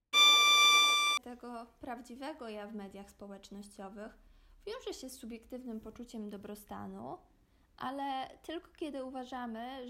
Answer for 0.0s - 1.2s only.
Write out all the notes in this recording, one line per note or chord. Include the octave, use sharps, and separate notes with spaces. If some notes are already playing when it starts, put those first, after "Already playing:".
D6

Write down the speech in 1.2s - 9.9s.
tego prawdziwego ja w mediach społecznościowych wiąże się z subiektywnym poczuciem dobrostanu, ale tylko kiedy uważamy,